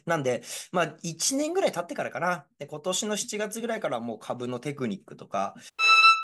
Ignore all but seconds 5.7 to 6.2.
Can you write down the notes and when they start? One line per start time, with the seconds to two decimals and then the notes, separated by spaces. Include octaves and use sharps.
5.81 E6